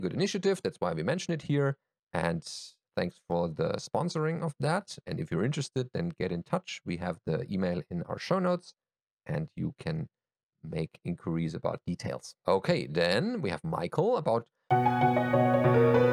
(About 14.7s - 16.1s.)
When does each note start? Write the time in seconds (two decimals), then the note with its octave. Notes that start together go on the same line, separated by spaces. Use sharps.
14.71 B2 F#5
14.86 G#5
15.01 B2 F#5
15.16 D#5
15.33 B2 C#5
15.54 C#5
15.64 B2
15.74 A#4
15.94 B4